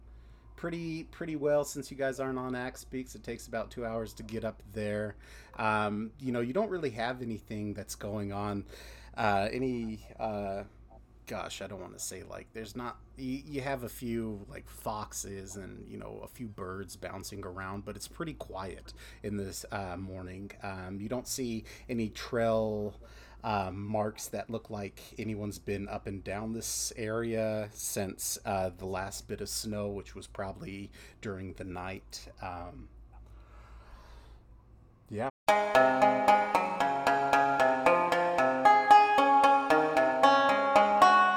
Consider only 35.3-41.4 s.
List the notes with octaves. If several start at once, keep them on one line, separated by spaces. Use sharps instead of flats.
G#3
C3
G#3
G#3
F#3
C#3
C#3
C#3
C3
F3
F3
C3
G#4
G#4
C#4
C#4
D#3
C3
C#4
G#3
G#3
F#4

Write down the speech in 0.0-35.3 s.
Pretty pretty well since you guys aren't on Axe Beaks. It takes about two hours to get up there. Um, you know, you don't really have anything that's going on. Uh, any uh, gosh, I don't want to say like there's not you, you have a few like foxes and you know a few birds bouncing around, but it's pretty quiet in this uh, morning. Um, you don't see any trail um, marks that look like anyone's been up and down this area since uh, the last bit of snow, which was probably during the night. Um, yeah,